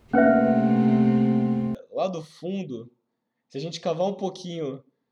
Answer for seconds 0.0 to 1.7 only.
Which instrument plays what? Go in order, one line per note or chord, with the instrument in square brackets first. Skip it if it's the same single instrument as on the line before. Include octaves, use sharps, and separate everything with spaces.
[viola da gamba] C3 A3 C4 [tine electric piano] A#3 F#5 [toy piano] C#4 B4 E5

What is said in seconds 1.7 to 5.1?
lá do fundo? Se a gente cavar um pouquinho